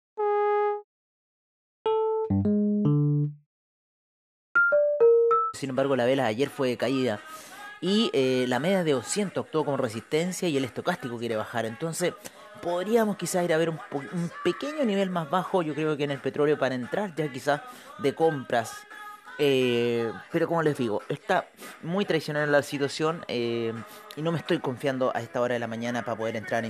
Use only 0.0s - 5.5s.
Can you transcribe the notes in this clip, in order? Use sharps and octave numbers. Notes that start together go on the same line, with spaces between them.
G#4
A4
G2
G#3
D3
F6
D5
A#4
E6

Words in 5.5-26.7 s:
Sin embargo, la vela de ayer fue de caída y eh, la media de 200 actuó como resistencia y el estocástico quiere bajar. Entonces podríamos quizás ir a ver un, pequeño nivel más bajo, yo creo que en el petróleo para entrar ya quizás de compras. Eh, pero como les digo, está muy traicionera la situación eh, y no me estoy confiando a esta hora de la mañana para poder entrar en